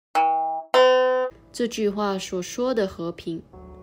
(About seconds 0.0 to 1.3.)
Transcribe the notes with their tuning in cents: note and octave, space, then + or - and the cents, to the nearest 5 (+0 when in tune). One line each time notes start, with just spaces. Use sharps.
E3 -45
C4 -45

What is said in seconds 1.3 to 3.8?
这句话所说的和平，